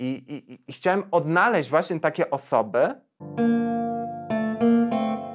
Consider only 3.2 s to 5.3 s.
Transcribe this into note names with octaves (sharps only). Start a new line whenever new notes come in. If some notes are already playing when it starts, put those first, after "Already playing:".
Already playing: G2 D3 F3
A#3
A3
A#3
A3 C4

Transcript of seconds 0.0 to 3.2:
I, i, I chciałem odnaleźć właśnie takie osoby